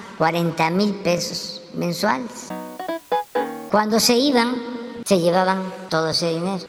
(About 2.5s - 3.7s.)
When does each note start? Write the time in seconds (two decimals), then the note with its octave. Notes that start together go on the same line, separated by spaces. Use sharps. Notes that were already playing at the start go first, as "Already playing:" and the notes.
Already playing: F#3 B3 D#4
2.79 F#4
2.88 E4
3.12 G#4 B4
3.35 D#3 A#3 C#4 G#4 B4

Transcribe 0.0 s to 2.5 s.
40 mil pesos mensuales.